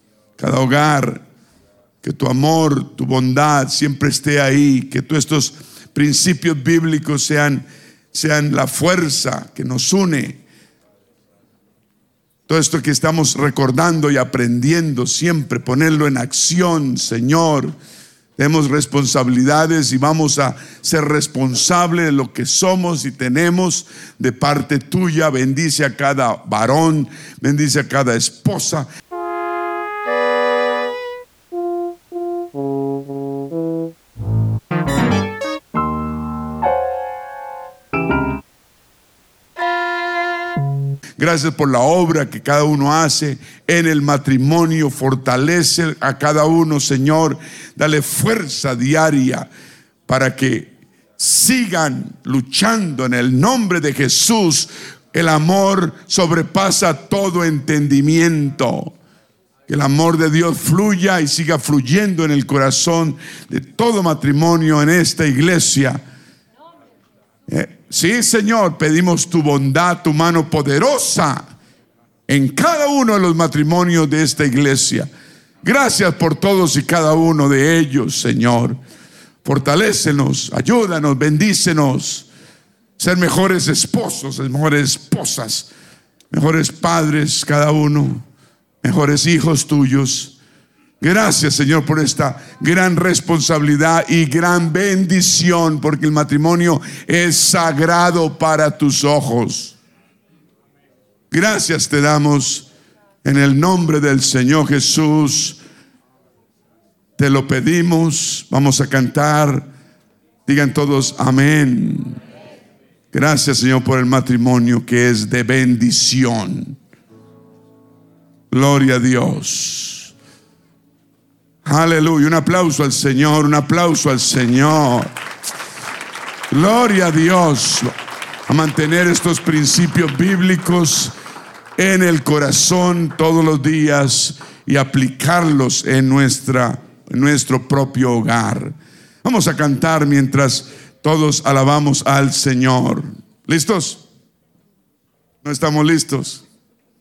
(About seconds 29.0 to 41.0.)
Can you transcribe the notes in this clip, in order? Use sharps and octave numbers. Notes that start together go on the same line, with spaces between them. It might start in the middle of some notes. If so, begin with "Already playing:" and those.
F4 G#4
B3 B4 D5
F4
F4
C#3
C#3
E3
A1
D#3 F3
A#1 C#3 C#4 B5 A6 A#6
B2 D#3 F#3 A#3 B3
G2 G3 A4 G#5 D6
A4
D#4 C#5
D#2 C6 E6
C5 C#5 F5 F#5 G#5 A5
C#3 E3 G4 E6 D7 E7
C#2 C3 A#5 B5 F6 D7
F4 F5 B5 A6
C#3